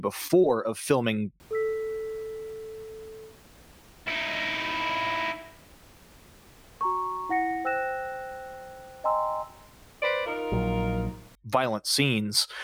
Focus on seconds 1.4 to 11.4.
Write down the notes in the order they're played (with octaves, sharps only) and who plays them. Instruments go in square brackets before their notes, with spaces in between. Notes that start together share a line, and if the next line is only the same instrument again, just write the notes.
[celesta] A4 E6 B6
[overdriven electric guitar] D#4 E4
[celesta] F#4 A#5 C#6
E4 F#5 A#6 C#7
C5 G5 E6 F#6 A#6 E7
D#5 G5 G#5 A#5 C6 E6
[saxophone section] B4 C5 D5
D#4 F4 A#4
[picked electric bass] A#1 F#3